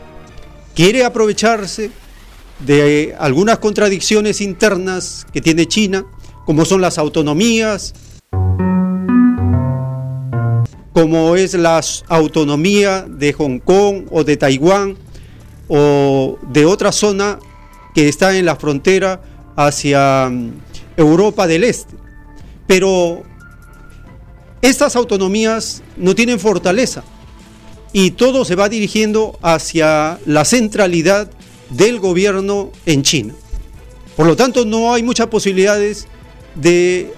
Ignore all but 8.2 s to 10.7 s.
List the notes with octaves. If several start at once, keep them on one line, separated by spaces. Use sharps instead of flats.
F#2
F#3
B3
F#2
C3
A#2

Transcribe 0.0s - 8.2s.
Quiere aprovecharse de algunas contradicciones internas que tiene China, como son las autonomías,